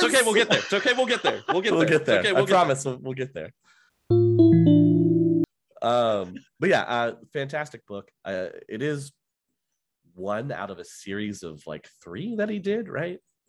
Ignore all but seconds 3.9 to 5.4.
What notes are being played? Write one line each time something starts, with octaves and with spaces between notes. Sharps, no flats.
A2 F4
E4
E3
D4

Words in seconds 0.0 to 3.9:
It's okay. We'll get there. It's okay. We'll get there. We'll get we'll there. get there. Okay, we'll get promise we'll, we'll get there.